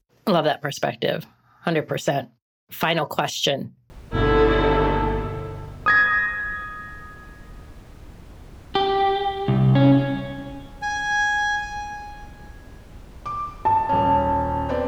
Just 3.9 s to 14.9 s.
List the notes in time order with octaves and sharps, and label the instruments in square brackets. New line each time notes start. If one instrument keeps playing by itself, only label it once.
[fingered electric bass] G1 B2 [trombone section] D#2 A4 [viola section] D3 E4
[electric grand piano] D#6 G#6 A#6
[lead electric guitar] G4
C2
C#4
[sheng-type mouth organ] G#5
[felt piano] D6
[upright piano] A5
[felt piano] D#1 C#4
B3 C4 D5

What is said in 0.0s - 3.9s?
I love that perspective. 100%. Final question